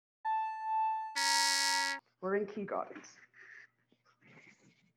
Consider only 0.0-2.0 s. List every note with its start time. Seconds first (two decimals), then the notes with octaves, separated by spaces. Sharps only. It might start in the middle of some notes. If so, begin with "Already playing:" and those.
0.25 A5
1.16 C#4 A#5